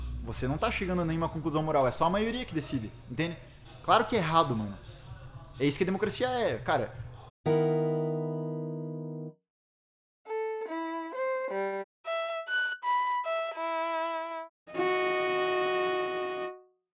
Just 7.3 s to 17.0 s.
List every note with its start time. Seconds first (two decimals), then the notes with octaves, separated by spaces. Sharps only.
7.46 D#3 B3 E4 A#4
10.26 A4
10.69 E4
11.15 C5
11.52 G3
12.05 E5
12.48 F#6
12.84 B5
13.25 E5
13.55 E4
14.72 F#4 D#5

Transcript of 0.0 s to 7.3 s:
Você não tá chegando a nenhuma conclusão moral, é só a maioria que decide, entende? Claro que é errado, mano. É isso que a democracia é, cara.